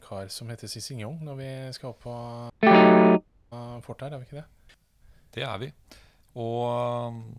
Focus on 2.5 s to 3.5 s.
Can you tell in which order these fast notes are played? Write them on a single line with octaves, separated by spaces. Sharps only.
A3 G4 F#3 D#4